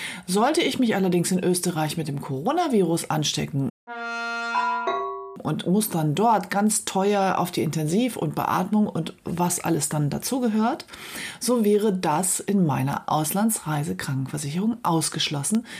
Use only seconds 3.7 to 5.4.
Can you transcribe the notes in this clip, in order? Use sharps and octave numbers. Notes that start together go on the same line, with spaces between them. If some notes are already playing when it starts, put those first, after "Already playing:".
A#3
B5
G4 F5